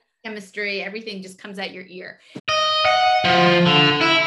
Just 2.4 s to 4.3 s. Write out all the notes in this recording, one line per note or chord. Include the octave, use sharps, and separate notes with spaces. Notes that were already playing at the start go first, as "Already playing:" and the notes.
D#5
F#5
F3
D3
E4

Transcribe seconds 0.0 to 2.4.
chemistry, everything just comes out your ear.